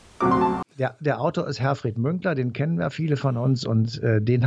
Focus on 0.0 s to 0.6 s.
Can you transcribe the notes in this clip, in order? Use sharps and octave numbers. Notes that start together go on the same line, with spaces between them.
D2 C3 F#3 C4 D6
C6
A5